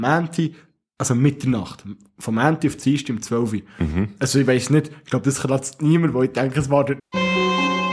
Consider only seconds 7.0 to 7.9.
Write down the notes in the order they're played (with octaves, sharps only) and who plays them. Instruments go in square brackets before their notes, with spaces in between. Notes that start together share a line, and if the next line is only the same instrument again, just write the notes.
[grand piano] F#3 [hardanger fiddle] C5
[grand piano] F#4
C#4